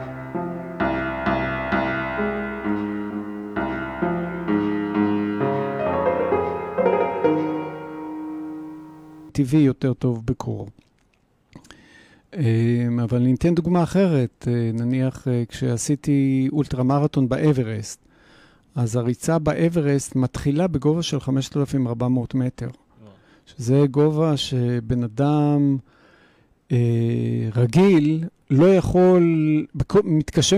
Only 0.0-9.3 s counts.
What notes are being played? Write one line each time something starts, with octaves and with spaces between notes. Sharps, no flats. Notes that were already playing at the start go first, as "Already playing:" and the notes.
Already playing: C2 C3
F3
C2
C2
C2
G#3
G#2
G#2
C2
F3
G#2
G#2
C#3
D#5
F2
C#5
C5
A#4
F2 G#4
F#3 C5
A#4
G#4
A#4
D#3 A#4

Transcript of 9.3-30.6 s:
טבעי יותר טוב בקור. אמ, אבל אני אתן דוגמה אחרת, אה, נניח אה, כשעשיתי אולטרה מרתון באברסט, אז הריצה באברסט מתחילה בגובה של 5,400 מטר, שזה גובה שבן אדם אה, רגיל לא יכול, מתקשה